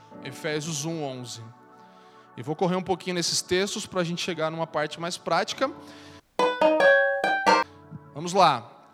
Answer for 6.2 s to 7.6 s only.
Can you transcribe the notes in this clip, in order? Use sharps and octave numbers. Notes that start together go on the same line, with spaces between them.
B4
D#4
C#5 G5
G5
G4 A#4 C5